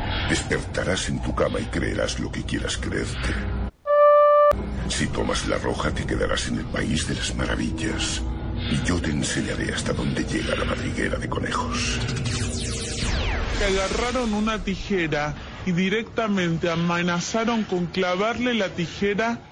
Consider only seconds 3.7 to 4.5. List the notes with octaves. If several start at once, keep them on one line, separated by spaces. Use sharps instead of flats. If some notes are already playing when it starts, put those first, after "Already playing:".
D5